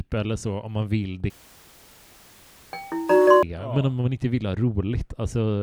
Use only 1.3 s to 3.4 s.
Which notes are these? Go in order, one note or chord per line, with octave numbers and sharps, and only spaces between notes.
G5
E4
D#4 F#4 D5 A#5
D5 C6